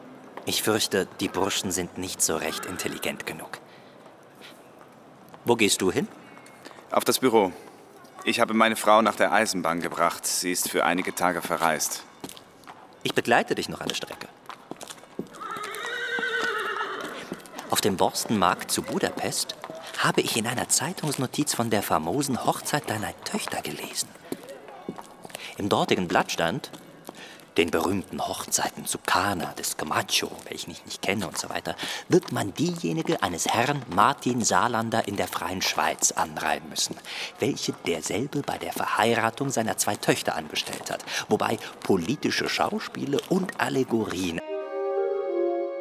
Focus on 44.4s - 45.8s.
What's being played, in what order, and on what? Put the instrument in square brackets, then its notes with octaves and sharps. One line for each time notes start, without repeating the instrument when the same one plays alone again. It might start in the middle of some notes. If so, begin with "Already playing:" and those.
Already playing: [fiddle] D#4
[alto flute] G4
[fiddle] C#5
[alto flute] A#4
G#4
G4
F4
G4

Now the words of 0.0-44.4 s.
Ich fürchte, die Burschen sind nicht so recht intelligent genug. Wo gehst du hin? Auf das Büro. Ich habe meine Frau nach der Eisenbahn gebracht. Sie ist für einige Tage verreist. Ich begleite dich noch eine Strecke. Auf dem Borstenmarkt zu Budapest habe ich in einer Zeitungsnotiz von der famosen Hochzeit deiner Töchter gelesen. Im dortigen Blatt stand, den berühmten Hochzeiten zu Cana des Camacho, welchen ich nicht kenne und so weiter, wird man diejenige eines Herrn Martin Saarlander in der freien Schweiz anreihen müssen, welche derselbe bei der Verheiratung seiner zwei Töchter anbestellt hat, wobei politische Schauspiele und Allegorien